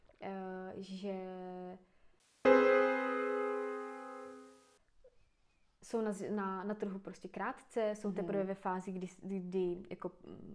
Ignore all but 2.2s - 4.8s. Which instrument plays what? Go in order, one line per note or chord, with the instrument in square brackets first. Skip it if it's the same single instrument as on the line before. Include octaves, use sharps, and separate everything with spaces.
[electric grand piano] C4 G#4 B4 C5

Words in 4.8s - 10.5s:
jsou na, na, na trhu prostě krátce, jsou teprve mhm. ve fázi, kdy, kdy jako